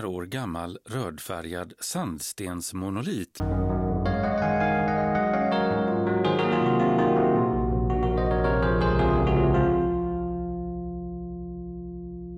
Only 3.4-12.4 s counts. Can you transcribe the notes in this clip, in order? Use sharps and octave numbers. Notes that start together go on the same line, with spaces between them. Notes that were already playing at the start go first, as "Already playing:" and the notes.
Already playing: G#1 F#2 D#3 D#5 F#5
F#2
F#2
G#1
G#3 C#5 F5
G#3 D#5 F#5
F#5
D#3 F5 G#5
D#3 F5 G#5
D#3
D#5 F#5
G#3
F#3 D#5 F#5
C#4 C#5 F5
F#3 A#4 C#5
G#2
F4
F#3
D#3 G#4 C5
A#3 F#4 A#4
F4 G#4
C3 F#4
C3 F4
D#3 F4
C3 F#4
A#2
A#1
A#1
A#1 F#4
F#4 A#4
A#1
C5 D#5
A#1 A#4 C#5
C3 A#4 C#5
F3 G#4 C5
C#2 G#4 C5
C3 F4 G#4
C#2
F#4
C3
F3 F4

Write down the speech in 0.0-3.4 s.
år gammal rödfärgad sandstensmonolit